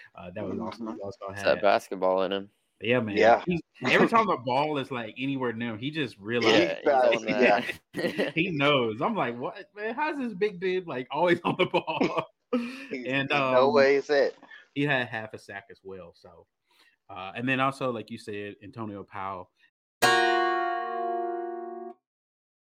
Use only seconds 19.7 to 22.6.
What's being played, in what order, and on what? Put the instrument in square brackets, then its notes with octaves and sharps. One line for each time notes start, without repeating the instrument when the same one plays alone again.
[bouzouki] A#3 F4 F#4